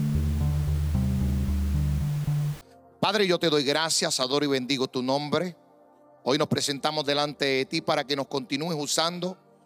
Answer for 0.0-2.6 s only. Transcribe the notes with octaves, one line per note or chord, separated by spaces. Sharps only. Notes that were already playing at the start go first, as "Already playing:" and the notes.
Already playing: D3 A3
D#2
D3
D#2
C3 G3
D2
D2
D3
D3
D3